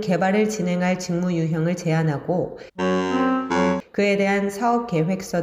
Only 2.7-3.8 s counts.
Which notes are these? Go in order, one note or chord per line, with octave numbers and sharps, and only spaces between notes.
F#2 F#3
C4
F2 F#3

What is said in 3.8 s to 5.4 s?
그에 대한 사업계획서